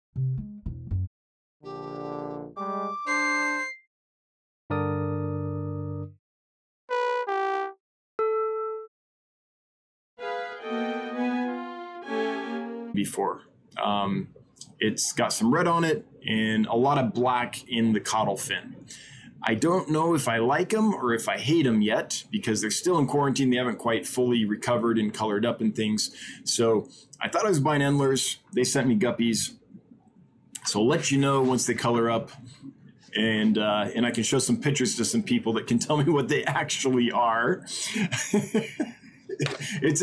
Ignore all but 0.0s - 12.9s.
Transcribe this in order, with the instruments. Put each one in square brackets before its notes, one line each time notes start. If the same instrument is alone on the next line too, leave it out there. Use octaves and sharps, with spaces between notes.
[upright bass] C3
G#3
E1 D4
F#2
[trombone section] A#1 D3 [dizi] G4
[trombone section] G3 G#3 [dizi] D6
[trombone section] D4 [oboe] C5 [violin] C7
[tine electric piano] G2 D3 D4 A#4 D5 D#6
[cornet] B4
G4
[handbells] A4
[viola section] G#4 B4 F5
A#3 B3 F#4 A4 D#5 G5
B3 B4 G#5
F4
A3 C#4 G4 A4 G#5
A#3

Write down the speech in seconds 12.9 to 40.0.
before. Um, it's got some red on it and a lot of black in the caudal fin. I don't know if I like them or if I hate them yet because they're still in quarantine. They haven't quite fully recovered and colored up and things. So I thought I was buying Endlers. They sent me guppies. So I'll let you know once they color up. And uh, and I can show some pictures to some people that can tell me what they actually are. it's